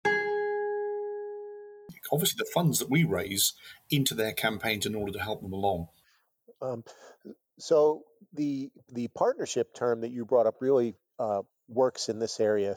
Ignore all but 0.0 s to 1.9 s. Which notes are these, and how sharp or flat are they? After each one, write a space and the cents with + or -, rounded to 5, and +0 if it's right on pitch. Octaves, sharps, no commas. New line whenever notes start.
G#4 -5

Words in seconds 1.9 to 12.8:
obviously the funds that we raise into their campaigns in order to help them along. Um, so the the partnership term that you brought up really uh, works in this area.